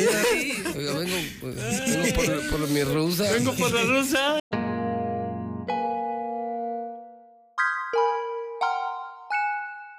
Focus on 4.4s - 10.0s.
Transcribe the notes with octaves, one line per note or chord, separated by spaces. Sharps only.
F#2 A#2 G#3 A#3
A#3 B4 G#5
C6 D#6 F6 G6 G#6 B6
A#4 G#5 B5
F#5 G5 A#5 C6 F6
G#5 F#6 C#7 E7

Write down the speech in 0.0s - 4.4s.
¿eh? Oiga, vengo, vengo por, por mi rusa. Vengo por la rusa.